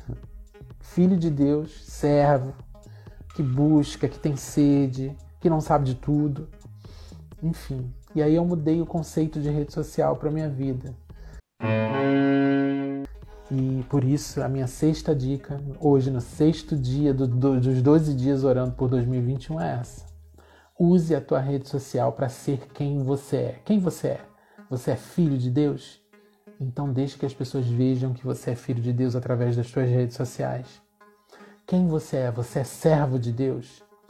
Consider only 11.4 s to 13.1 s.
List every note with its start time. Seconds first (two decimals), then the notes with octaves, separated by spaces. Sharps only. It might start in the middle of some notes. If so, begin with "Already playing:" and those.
11.61 A2
11.91 C#3